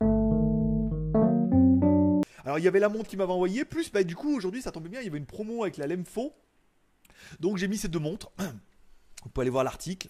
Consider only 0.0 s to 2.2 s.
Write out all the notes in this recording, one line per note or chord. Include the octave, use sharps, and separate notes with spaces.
G1 A3
D#3
G1
D#3
A3
F#3 A#3
F#2 C4
F#3 D4